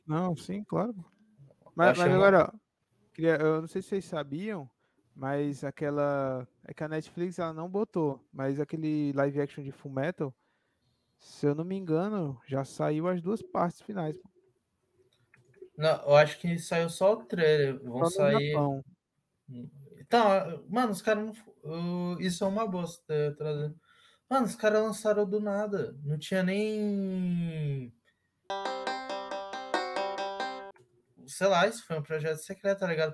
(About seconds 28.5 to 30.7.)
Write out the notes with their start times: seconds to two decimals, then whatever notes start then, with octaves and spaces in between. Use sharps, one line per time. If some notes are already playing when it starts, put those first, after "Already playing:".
Already playing: G3
28.65 C4
28.87 C4
29.09 G3
29.31 G3
29.53 C4
29.74 C4 F#4
29.96 G3
30.18 G3
30.40 C4